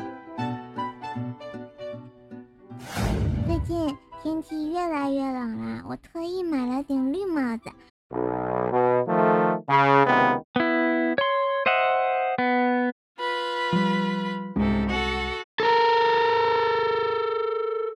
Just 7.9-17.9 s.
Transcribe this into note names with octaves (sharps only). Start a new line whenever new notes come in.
B1
B2
D#3 F3 A3
C#3
C#2 C3 D#3 B3
B3 E4
C#5 C6
C5 D#5 E5 F#5
B3
F4 B4 B5
F3 G3
C2 G#2 C3 G#3 C#4 A4
F#4 A4 F#5
A4 A#4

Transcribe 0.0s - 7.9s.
最近天气越来越冷了，我特意买了顶绿帽子。